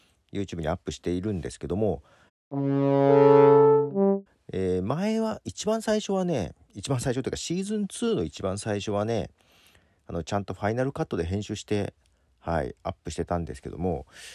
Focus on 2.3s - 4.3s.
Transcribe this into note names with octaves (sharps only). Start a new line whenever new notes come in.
C#3
A4
G3